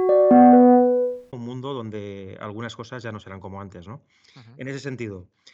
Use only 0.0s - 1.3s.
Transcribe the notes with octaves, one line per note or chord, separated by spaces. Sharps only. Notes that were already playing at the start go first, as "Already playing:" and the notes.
Already playing: F#4
D5
B3
B4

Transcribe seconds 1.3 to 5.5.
Un mundo donde algunas cosas ya no serán como antes, ¿no? En ese sentido,